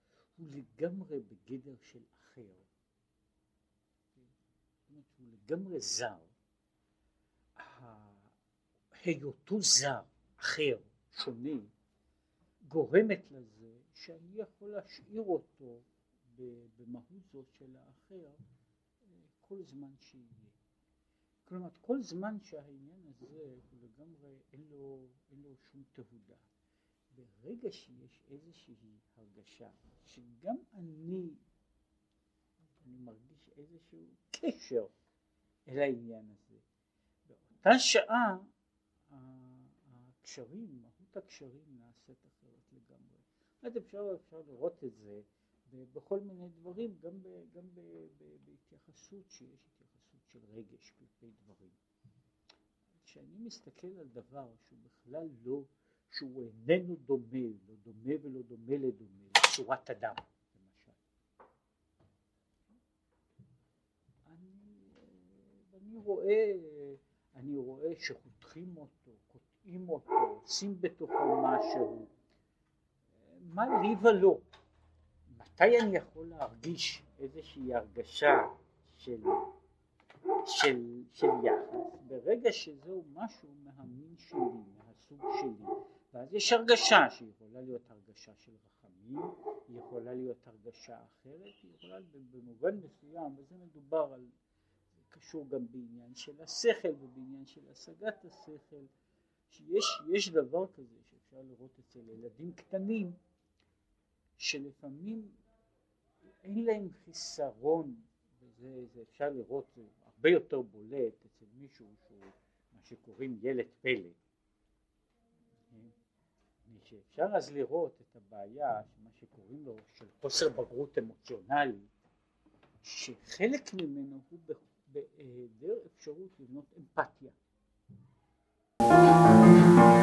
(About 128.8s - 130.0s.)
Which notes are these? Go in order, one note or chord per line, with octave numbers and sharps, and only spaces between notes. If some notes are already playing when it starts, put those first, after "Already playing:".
Already playing: A#2
E3 F4
E3
A2
F3
F3
A#2